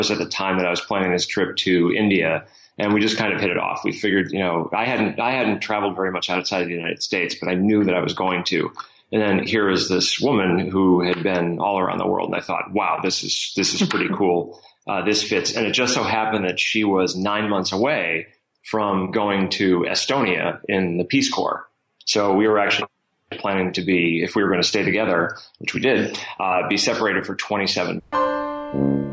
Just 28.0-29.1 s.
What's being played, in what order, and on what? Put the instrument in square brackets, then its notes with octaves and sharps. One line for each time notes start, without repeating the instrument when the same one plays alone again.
[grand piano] D4 C5 C6
[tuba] C#2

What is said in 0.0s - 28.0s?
was at the time that I was planning this trip to India. And we just kind of hit it off. We figured, you know, I hadn't I hadn't traveled very much outside of the United States, but I knew that I was going to. And then here is this woman who had been all around the world, and I thought, wow, this is this is pretty cool. Uh, this fits. And it just so happened that she was nine months away from going to Estonia in the Peace Corps. So we were actually planning to be, if we were going to stay together, which we did, uh, be separated for 27